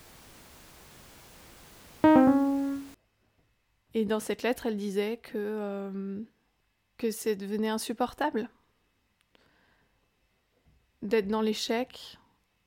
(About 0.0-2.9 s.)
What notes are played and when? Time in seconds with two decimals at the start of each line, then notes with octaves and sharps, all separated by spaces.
2.04 D#4
2.16 C4
2.27 C#4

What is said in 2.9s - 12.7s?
Et dans cette lettre, elle disait que, euh, que c'est devenu insupportable d'être dans l'échec,